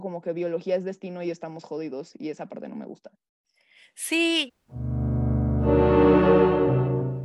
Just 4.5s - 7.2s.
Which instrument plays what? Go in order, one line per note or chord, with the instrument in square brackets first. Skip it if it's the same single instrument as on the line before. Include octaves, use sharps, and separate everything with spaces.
[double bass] D2 B2
[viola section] D#3 F#3 D4
[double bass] C3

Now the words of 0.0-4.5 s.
como que biología es destino y estamos jodidos y esa parte no me gusta. Sí,